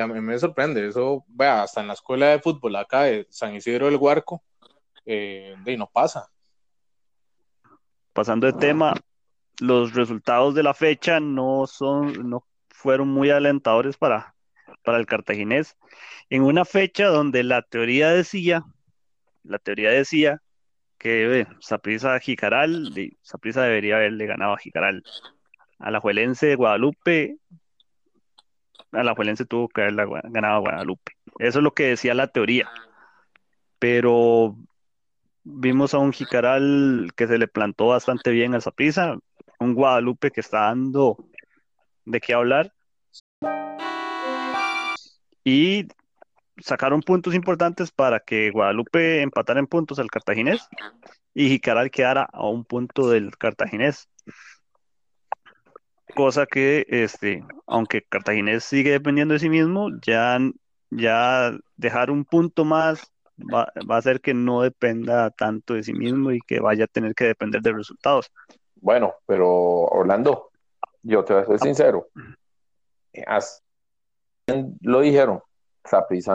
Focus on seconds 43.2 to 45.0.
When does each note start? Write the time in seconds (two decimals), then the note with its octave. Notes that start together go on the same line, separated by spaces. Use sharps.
43.42 D4 D#5 G5
43.79 E4 F#4 G4
44.22 C4 C5
44.54 G5 D6 F6 D7